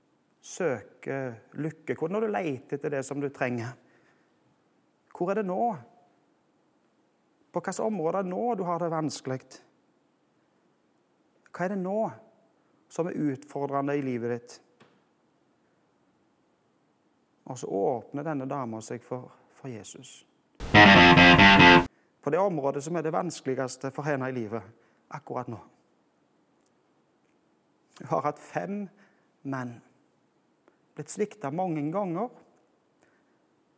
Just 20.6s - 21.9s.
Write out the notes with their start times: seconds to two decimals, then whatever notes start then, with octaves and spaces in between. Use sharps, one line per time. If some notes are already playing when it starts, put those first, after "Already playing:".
20.75 G#2
20.85 G2
20.96 F2
21.17 F2
21.39 G2
21.59 F2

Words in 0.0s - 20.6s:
søker lykke? Hvor er det nå du leter etter det som du trenger? Hvor er det nå på hvilke områder nå du har det vanskelig? Hva er det nå som er utfordrende i livet ditt? Og så åpner denne dama seg for, for Jesus.